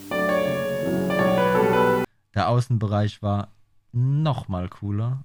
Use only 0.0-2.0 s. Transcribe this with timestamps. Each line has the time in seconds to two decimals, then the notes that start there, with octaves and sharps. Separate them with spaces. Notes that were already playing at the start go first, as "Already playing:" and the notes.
Already playing: G2
0.11 F#3 A3 D4 D5
0.29 C#5
0.47 F#1
0.83 F#2 C#3 E3
1.10 D5
1.19 B1 C#5
1.38 B4
1.55 B2 G3 A4
1.73 B4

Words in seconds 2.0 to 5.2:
Der Außenbereich war noch mal cooler.